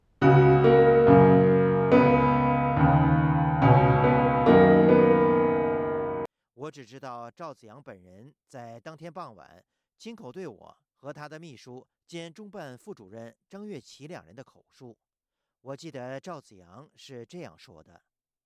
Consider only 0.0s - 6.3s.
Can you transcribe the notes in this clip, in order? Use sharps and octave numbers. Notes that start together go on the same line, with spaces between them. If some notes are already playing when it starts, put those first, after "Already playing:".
C#2 C#3 F#4
A#3
F#2 C#3
C#2 C#3 B3
D#2 C#3
C#2 B2 C#4
B3
F#2 D#3 A#3
B3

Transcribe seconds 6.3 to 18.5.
我只知道赵子阳本人在当天傍晚亲口对我和他的秘书兼中办副主任张月琪两人的口述。我记得赵子阳是这样说的